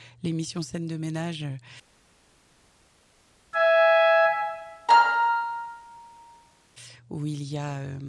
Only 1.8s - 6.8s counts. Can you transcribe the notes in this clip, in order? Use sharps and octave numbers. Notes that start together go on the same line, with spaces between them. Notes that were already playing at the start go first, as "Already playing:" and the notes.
E5 G#5
A#5 F6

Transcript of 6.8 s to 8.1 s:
où il y a